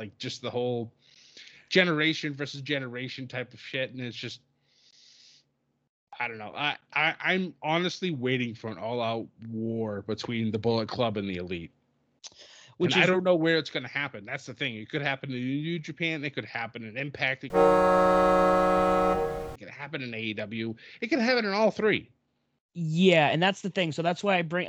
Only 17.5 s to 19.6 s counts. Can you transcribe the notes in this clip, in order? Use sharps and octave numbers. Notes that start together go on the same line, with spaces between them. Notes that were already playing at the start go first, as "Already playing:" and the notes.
D#3 F#3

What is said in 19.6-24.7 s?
could happen in AEW. It could happen in all three. Yeah, and that's the thing. So that's why I bring.